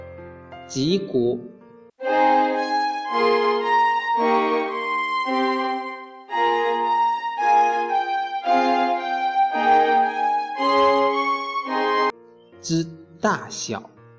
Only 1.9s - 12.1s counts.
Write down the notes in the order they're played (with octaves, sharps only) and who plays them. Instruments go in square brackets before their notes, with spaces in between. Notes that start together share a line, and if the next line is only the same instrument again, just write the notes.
[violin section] C4 D#4 G#4 C5
G#5
A#3 F4 G#4 C6
A#5
A#3 D#4 G4 C#6
C6
C4 G4
A#3 F4 G#4 A#5
A#5
A#3 F4 G#4 G#5
G5
C4 F4 G#4 F5
G5
A#3 D#4 G#4 G5
G#5
C#4 G#4 C6
C#6
C4 D#4 G#4 C6